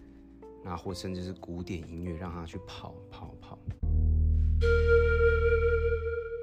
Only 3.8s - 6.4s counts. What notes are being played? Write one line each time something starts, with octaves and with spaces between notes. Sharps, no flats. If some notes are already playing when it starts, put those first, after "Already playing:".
D#1 D#2
A#4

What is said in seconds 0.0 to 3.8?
那或甚至是古典音乐，让它去跑跑跑，